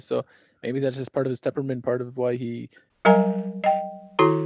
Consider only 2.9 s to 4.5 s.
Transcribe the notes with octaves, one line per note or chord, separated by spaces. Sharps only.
F#3 G3 A#4 D#5 G#5 A#5
D#5 G5
D#3 E4 F#4 A4 A#5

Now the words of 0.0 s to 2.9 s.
So maybe that's just part of his temperament, part of why he